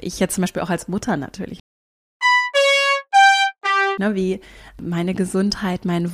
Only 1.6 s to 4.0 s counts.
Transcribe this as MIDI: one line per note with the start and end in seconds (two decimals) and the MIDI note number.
2.21 2.45 83
2.55 2.96 73
3.14 3.46 79
3.64 3.93 67